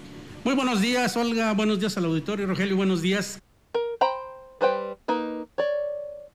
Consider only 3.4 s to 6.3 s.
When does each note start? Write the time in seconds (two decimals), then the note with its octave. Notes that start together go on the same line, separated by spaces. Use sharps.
3.74 A#4
4.01 C5 G5 A#5 B5
4.61 G3 B4 C5 G5
5.08 A#3 D#4 B4
5.58 C#5 D5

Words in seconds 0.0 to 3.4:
Muy buenos días, Olga. Buenos días al auditorio. Rogelio, buenos días.